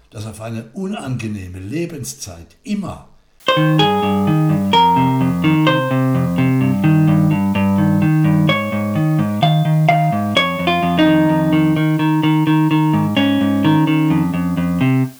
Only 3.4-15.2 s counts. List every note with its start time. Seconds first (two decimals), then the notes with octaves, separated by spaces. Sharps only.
3.48 C5
3.57 D#3
3.79 G2 G#4
4.03 G2
4.27 D#3
4.49 G2
4.73 F2 A#4
4.96 C3
5.21 F2
5.44 D#3
5.67 C3 C5
5.91 C3
6.15 F2
6.38 C3
6.61 G2
6.84 D#3
7.08 G2
7.31 G2
7.55 G2
7.78 D#3
8.02 D#3
8.24 G2
8.48 G#2 C#5
8.72 G#2
8.96 D#3
9.19 G#2
9.42 D#3 F5
9.65 D#3
9.89 D#3 F5
10.12 G#2
10.36 F2 C#5
10.59 F2
10.67 F4
10.83 F2
10.99 D#4
11.06 D#3
11.29 F2
11.53 D#3
11.76 D#3
11.99 D#3
12.23 D#3
12.47 D#3
12.71 D#3
12.94 G#2
13.17 G#2 C#4
13.41 G#2
13.65 D#3
13.87 D#3
14.10 F2
14.34 F2
14.57 F2
14.81 C3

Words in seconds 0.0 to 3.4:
dass auf eine unangenehme Lebenszeit immer,